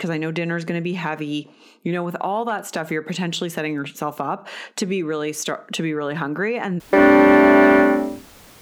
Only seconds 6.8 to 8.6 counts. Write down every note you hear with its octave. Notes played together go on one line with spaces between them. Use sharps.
A2 G3 A3 C4 D4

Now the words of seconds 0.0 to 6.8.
because i know dinner is going to be heavy. You know with all that stuff you're potentially setting yourself up to be really start to be really hungry and